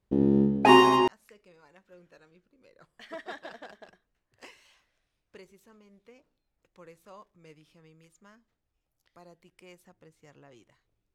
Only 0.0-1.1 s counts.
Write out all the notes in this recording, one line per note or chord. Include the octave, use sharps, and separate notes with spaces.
C#2
C3 F#4 G#5 A#5 C6